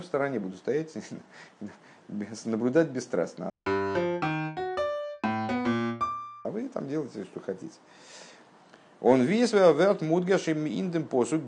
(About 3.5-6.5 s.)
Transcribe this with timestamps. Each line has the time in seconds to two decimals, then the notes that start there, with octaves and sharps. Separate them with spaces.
3.66 G2
3.95 F3
4.22 D#3
4.57 F#4
4.77 D5
5.24 A2
5.49 B3
5.65 A#2
6.01 D6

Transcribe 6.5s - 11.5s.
а вы там делайте, что хотите. Он весь верт мудгашим индем посуд